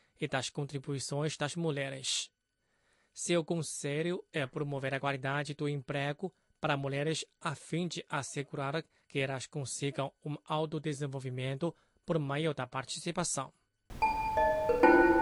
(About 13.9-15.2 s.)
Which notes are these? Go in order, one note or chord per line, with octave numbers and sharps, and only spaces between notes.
A5
D#5
B4
E4 F4 B4 C5 G5 A5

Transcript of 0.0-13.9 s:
e das contribuições das mulheres. Seu conselho é promover a qualidade do emprego para mulheres a fim de assegurar que elas consigam um autodesenvolvimento por meio da participação.